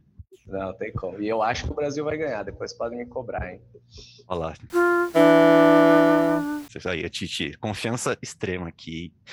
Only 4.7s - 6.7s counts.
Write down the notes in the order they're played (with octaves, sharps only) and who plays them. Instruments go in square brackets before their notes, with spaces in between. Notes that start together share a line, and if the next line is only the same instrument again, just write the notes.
[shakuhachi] F4
[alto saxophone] E3 [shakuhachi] D4